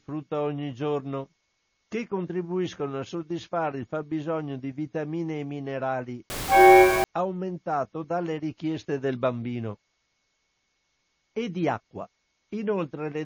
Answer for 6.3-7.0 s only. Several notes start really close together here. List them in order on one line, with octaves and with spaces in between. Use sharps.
G5 C#5 E4 F#4